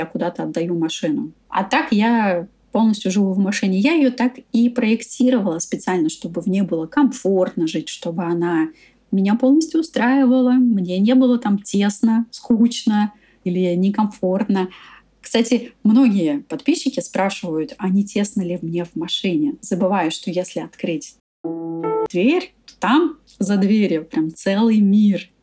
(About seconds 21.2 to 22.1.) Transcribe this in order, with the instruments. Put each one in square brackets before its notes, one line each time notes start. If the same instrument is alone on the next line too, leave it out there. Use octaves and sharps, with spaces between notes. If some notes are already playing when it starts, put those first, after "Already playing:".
[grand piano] E3
E3 A4